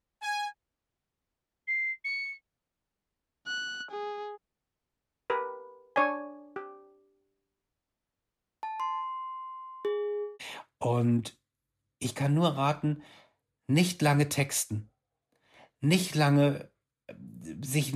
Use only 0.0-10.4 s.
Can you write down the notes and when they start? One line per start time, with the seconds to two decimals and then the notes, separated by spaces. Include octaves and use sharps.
0.22 G#5
1.67 C7
2.04 C#7
3.47 F#6
3.91 G#4
5.30 G4 A#4 B4
5.96 D4 C#5 D5 G#5
6.56 G4
8.63 A5
8.80 C6
9.85 G#4